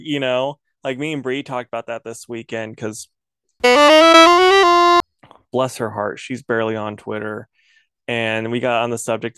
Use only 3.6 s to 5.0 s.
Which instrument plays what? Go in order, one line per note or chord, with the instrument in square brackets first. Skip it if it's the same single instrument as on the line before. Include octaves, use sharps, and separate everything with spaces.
[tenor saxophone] B3
D4
D#4
E4
E4
F4
F#4
G4
F4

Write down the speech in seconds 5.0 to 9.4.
bless her heart, she's barely on Twitter. And we got on the subject